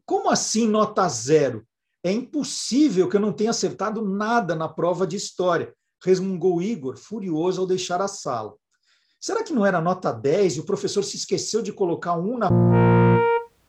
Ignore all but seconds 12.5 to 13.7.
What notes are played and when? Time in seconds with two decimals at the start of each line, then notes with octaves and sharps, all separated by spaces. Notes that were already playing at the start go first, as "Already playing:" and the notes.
Already playing: A#2 F3
12.71 A#4